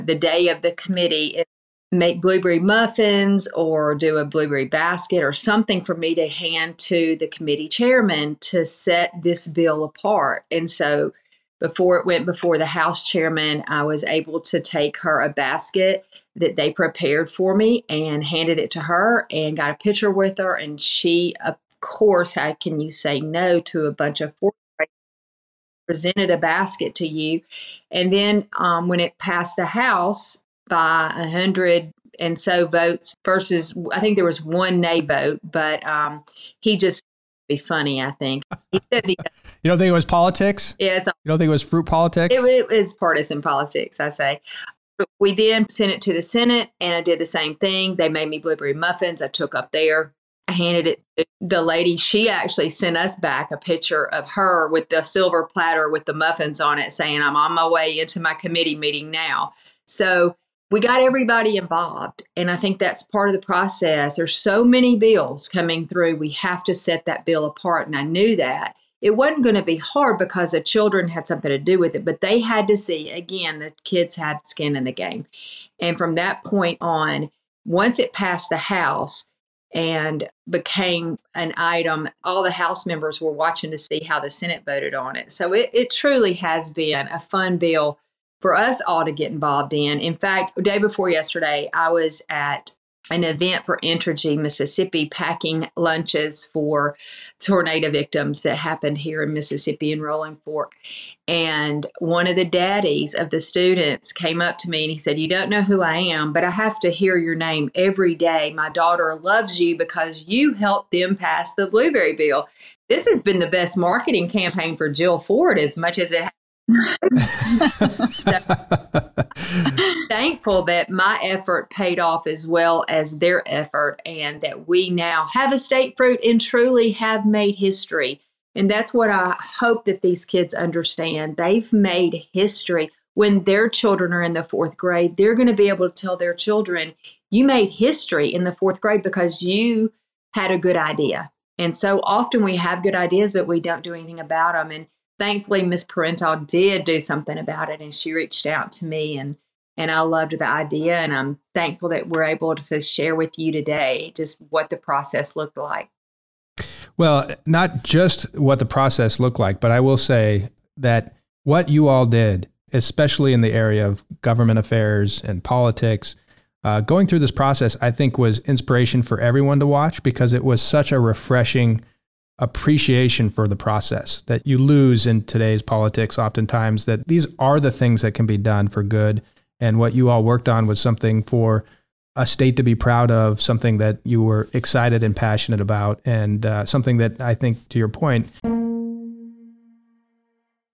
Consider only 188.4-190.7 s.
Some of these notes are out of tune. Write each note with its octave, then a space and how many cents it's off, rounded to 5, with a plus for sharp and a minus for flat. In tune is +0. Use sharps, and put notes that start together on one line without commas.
A#3 -10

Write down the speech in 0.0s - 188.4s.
the day of the committee, if make blueberry muffins or do a blueberry basket or something for me to hand to the committee chairman to set this bill apart. And so before it went before the House chairman, I was able to take her a basket that they prepared for me and handed it to her and got a picture with her. And she, of course, how can you say no to a bunch of? Presented a basket to you. And then um, when it passed the House by a hundred and so votes versus, I think there was one nay vote, but um, he just be funny. I think he says he. You don't think it was politics? Yes, You don't think it was fruit politics? it, was partisan politics, I say. But we then sent it to the Senate, and I did the same thing. They made me blueberry muffins. I took up there. I handed it to the lady. She actually sent us back a picture of her with the silver platter with the muffins on it, saying, I'm on my way into my committee meeting now. So we got everybody involved. And I think that's part of the process. There's so many bills coming through. We have to set that bill apart. And I knew that. It wasn't going to be hard because the children had something to do with it, but they had to see again, the kids had skin in the game. And from that point on, once it passed the House and became an item, all the House members were watching to see how the Senate voted on it. So it, it truly has been a fun bill for us all to get involved in. In fact, day before yesterday, I was at an event for Entergy Mississippi packing lunches for tornado victims that happened here in Mississippi in Rolling Fork. And one of the daddies of the students came up to me and he said, You don't know who I am, but I have to hear your name every day. My daughter loves you because you helped them pass the blueberry bill. This has been the best marketing campaign for Jill Ford as much as it thankful that my effort paid off as well as their effort and that we now have a state fruit and truly have made history. And that's what I hope that these kids understand. They've made history. When their children are in the fourth grade, they're going to be able to tell their children, you made history in the fourth grade because you had a good idea. And so often we have good ideas, but we don't do anything about them. And thankfully, Miss Parenteau did do something about it, and she reached out to me, and and I loved the idea, and I'm thankful that we're able to share with you today just what the process looked like. Well, not just what the process looked like, but I will say that what you all did, especially in the area of government affairs and politics, uh, going through this process, I think was inspiration for everyone to watch because it was such a refreshing appreciation for the process that you lose in today's politics oftentimes that these are the things that can be done for good. And what you all worked on was something for a state to be proud of something that you were excited and passionate about and uh, something that i think to your point